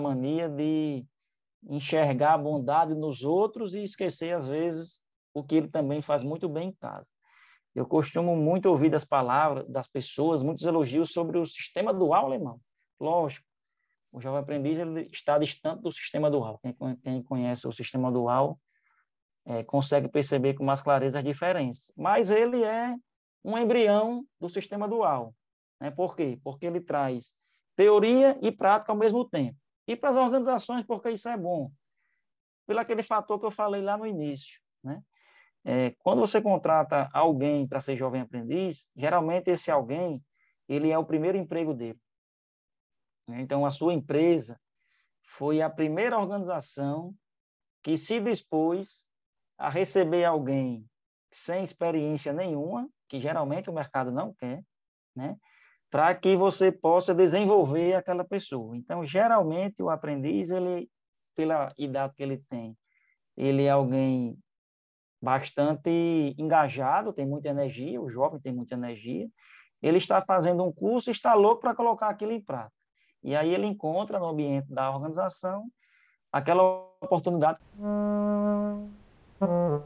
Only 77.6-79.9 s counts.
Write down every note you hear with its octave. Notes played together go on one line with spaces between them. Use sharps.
G#3
G3
F3
D3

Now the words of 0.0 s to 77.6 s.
mania de enxergar a bondade nos outros e esquecer, às vezes, o que ele também faz muito bem em casa. Eu costumo muito ouvir das palavras das pessoas muitos elogios sobre o sistema dual alemão. Lógico, o jovem aprendiz ele está distante do sistema dual. Quem, quem conhece o sistema dual é, consegue perceber com mais clareza as diferenças. Mas ele é um embrião do sistema dual. Né? Por quê? Porque ele traz teoria e prática ao mesmo tempo. E para as organizações, porque isso é bom. Pelo aquele fator que eu falei lá no início. Né? É, quando você contrata alguém para ser jovem aprendiz, geralmente esse alguém ele é o primeiro emprego dele. Né? Então, a sua empresa foi a primeira organização que se dispôs a receber alguém sem experiência nenhuma, que geralmente o mercado não quer, né? para que você possa desenvolver aquela pessoa. Então, geralmente, o aprendiz, ele, pela idade que ele tem, ele é alguém bastante engajado, tem muita energia, o jovem tem muita energia, ele está fazendo um curso, está louco para colocar aquilo em prática. E aí ele encontra no ambiente da organização aquela oportunidade